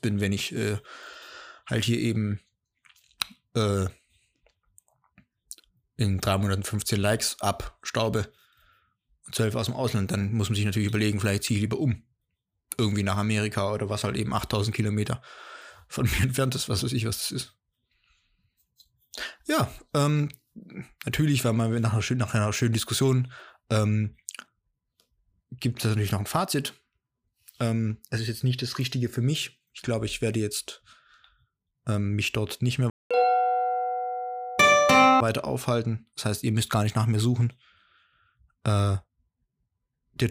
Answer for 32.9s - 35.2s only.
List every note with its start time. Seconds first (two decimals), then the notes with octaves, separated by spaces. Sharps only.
33.11 B4 F#5
34.59 D5
34.89 C4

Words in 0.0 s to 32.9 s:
bin, wenn ich äh, halt hier eben äh, in drei Monaten 15 Likes abstaube und 12 aus dem Ausland, dann muss man sich natürlich überlegen, vielleicht ziehe ich lieber um irgendwie nach Amerika oder was halt eben 8000 Kilometer von mir entfernt ist, was weiß ich, was das ist. Ja, ähm, natürlich, weil man nach einer, schönen, nach einer schönen Diskussion ähm, gibt es natürlich noch ein Fazit. Ähm, es ist jetzt nicht das Richtige für mich. Ich glaube, ich werde jetzt ähm, mich dort nicht mehr